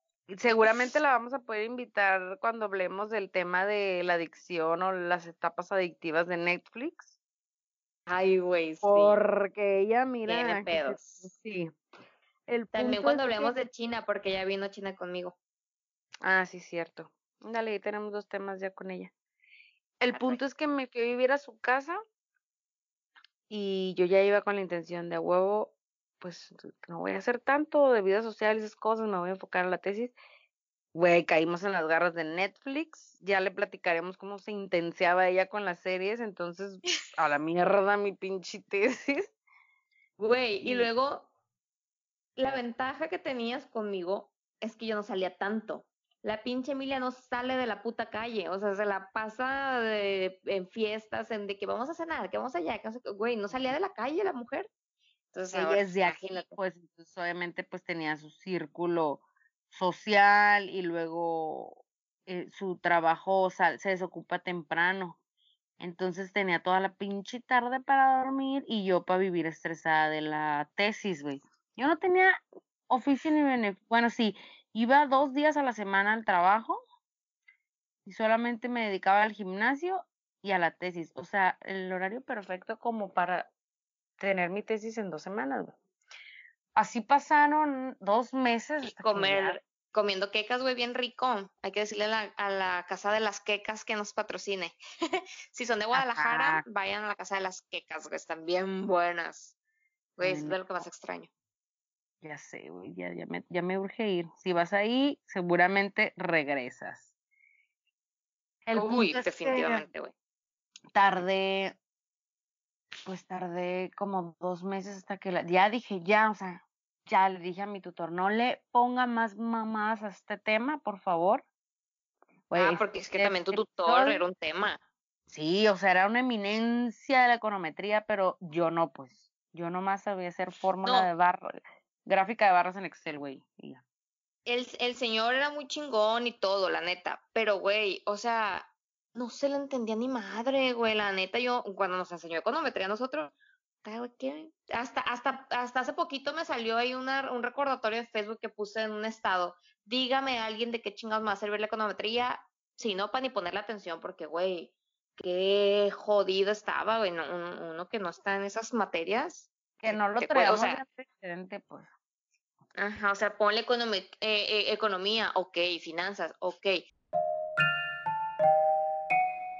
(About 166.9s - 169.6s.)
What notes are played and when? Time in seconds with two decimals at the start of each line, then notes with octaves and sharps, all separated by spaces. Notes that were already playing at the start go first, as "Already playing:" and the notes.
167.13 D#5 F5
167.57 F6 F#6 A6 D#7 F7
168.06 A5
168.39 D#5 G5
169.10 F#5 C#7 D#7